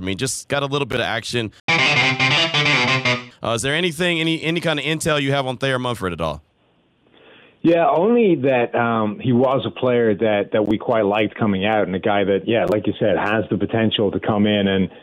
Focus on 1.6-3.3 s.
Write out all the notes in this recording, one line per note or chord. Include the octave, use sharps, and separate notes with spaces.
E3
C3
D3
B2
C3
C3
D3
E3
D3
D3
C3
B2
C3
B2